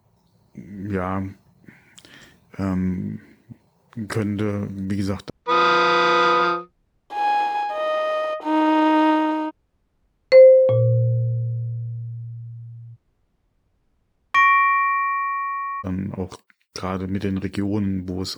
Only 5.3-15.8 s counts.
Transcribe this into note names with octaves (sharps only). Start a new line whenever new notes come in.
F3 B4 D#6
G#5
D#5
D#4
C5
A#2
C#6 A#6 D7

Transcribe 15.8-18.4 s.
dann auch gerade mit den Regionen, wo es